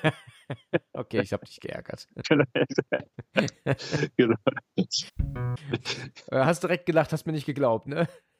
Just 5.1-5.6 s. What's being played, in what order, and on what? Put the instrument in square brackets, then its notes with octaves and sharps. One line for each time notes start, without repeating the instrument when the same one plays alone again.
[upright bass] C#3
B2